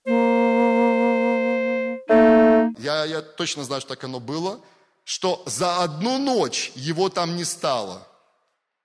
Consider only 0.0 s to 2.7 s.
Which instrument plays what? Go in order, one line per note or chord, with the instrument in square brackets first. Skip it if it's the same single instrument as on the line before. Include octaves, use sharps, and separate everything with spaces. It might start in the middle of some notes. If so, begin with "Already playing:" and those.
[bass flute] A#3 [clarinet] C5
[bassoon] A3 [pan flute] A#3 [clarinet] D#4